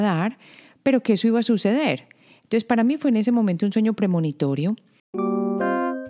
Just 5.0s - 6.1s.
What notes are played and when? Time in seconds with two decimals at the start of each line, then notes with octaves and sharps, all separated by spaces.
5.14 G3 A#3 F#4 D6
5.60 C4 F4 C5 D#5 G6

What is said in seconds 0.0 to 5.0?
dar, pero que eso iba a suceder. Entonces para mí fue en ese momento un sueño premonitorio